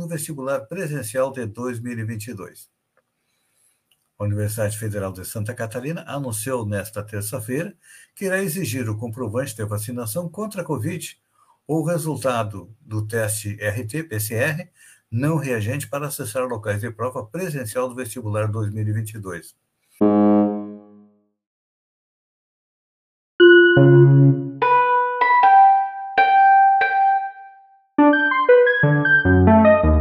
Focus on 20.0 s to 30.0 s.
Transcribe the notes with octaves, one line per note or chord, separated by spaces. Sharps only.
G#2
F4 F#6
C#3
B4
B5
G5
G5
G5
D4
G6
C6
B4
G#6
D3
G6
F#2
A3
D#5
D#2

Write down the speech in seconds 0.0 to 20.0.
no vestibular presencial de 2022. A Universidade Federal de Santa Catarina anunciou nesta terça-feira que irá exigir o comprovante de vacinação contra a Covid ou resultado do teste RT-PCR não reagente para acessar locais de prova presencial do vestibular 2022.